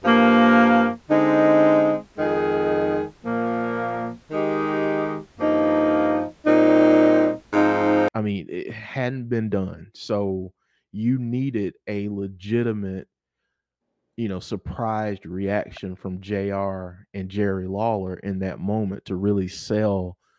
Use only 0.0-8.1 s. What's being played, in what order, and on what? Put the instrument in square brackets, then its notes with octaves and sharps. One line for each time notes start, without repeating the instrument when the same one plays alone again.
[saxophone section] G2 F3 A#3
D3 G#3 C4 D#4
F2 D#3 G#3 D#4 G#4
A#2 F3 A#3
D#3 G#3 D#4 G4
G2 F3 A#3 D#4
A#2 G3 C4 D#4
G#2 F3 C4 D#4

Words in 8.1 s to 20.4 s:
I mean, it hadn't been done. So you needed a legitimate, you know, surprised reaction from JR and Jerry Lawler in that moment to really sell